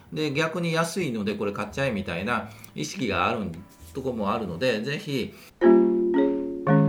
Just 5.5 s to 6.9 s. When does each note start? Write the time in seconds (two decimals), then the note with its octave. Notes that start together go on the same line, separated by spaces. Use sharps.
5.61 G3 A#3 C#4 F4 G4 C5
6.14 C#4 G#4 C#5
6.67 D#3 G#3 C#4 G#4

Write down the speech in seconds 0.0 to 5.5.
で、逆に安いので、これ買っちゃえみたいな意識があるとこもあるので、ぜひ、